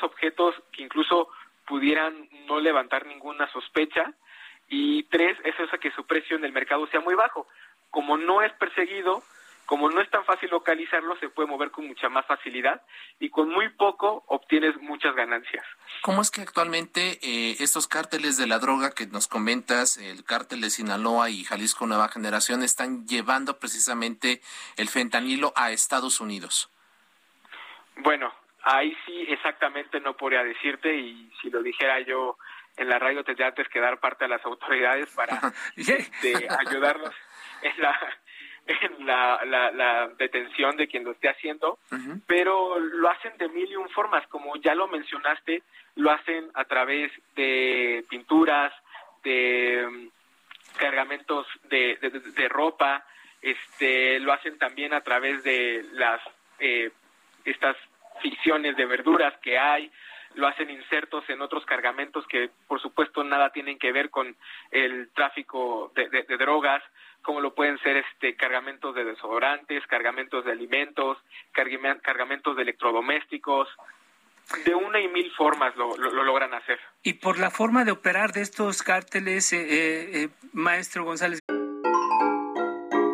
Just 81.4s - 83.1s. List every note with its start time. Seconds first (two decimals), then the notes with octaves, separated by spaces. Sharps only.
81.49 D4 G#4 C5
81.84 F4 B4 A5
81.94 C6
82.02 B5
82.11 A5
82.20 D4 G#4 B4 G#5
82.55 F4 B4 F5
82.91 D4 F4 G#4 F5